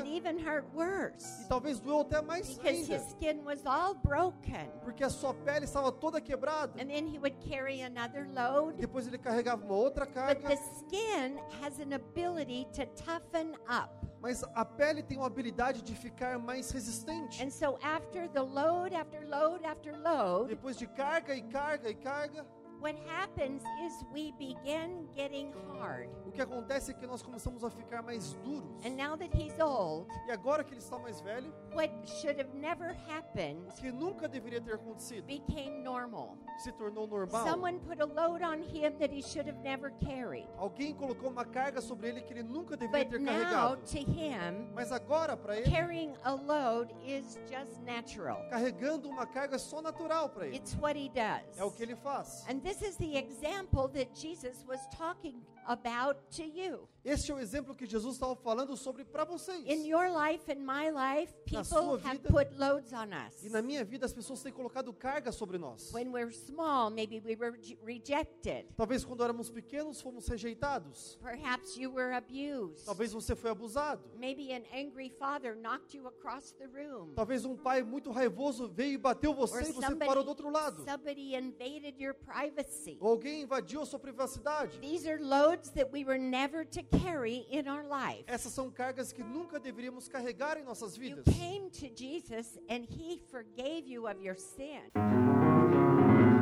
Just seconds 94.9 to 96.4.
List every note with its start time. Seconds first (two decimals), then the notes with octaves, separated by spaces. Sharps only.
94.95 G#2
95.11 B2
95.26 C#3
95.41 D#3
95.57 F3
95.72 C#3
95.88 C3
95.98 G#2
96.09 A2
96.18 B2